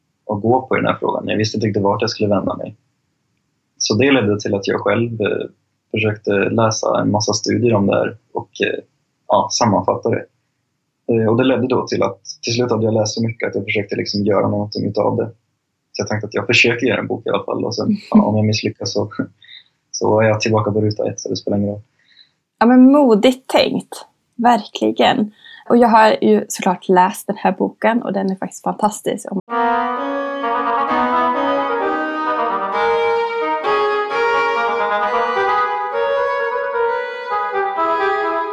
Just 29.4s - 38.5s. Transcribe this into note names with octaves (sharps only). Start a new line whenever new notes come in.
A#3 B3
C#4
A#3
B3
A#3
C#4
B3 D#4
E4
C#4 D#4
B3
G#4
A#4
D#4 G4
B3
A#3
G3
G3
G#3 A#4
D#4
C#4 G#4
C#4 A#4
C#4
A#3
G#3
G#3
G#3
B3 B4
A#3
G4
G#4
A#4 C#5
B4
A#4
B4
B4
A#4
B4
G#4
G4
E4 G#4
G4
E4